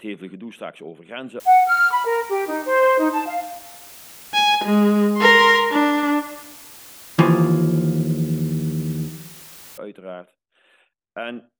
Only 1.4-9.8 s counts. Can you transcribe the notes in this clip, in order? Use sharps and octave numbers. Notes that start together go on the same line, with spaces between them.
F#5
F6
B5
A#4
G4
D#4
C5
D#4
A5
F5
G#5
G#3
A#4 C6
D4
D#2 E3 F3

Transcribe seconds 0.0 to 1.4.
heel veel gedoe straks over grenzen,